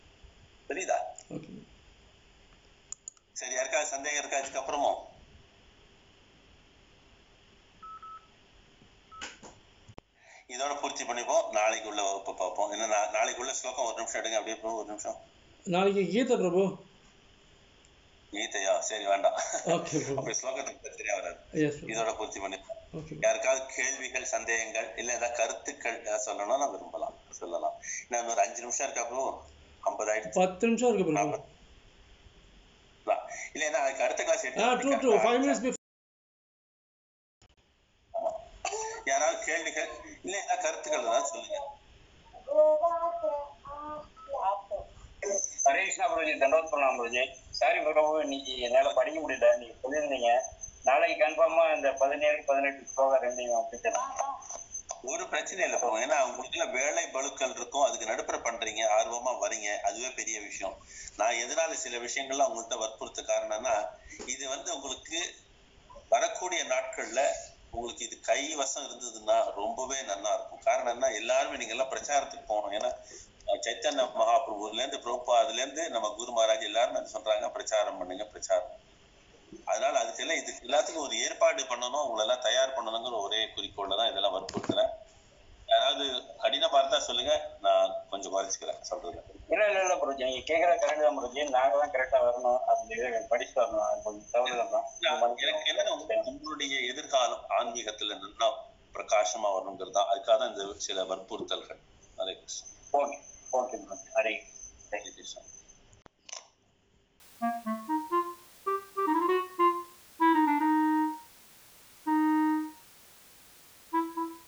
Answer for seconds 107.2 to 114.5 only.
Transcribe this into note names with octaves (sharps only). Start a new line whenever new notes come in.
A#3
A3
D#4
F4
G4
G4
D#4
E4
F4
F#4
F4
E4
D#4
D4
D#4
D#4
E4
E4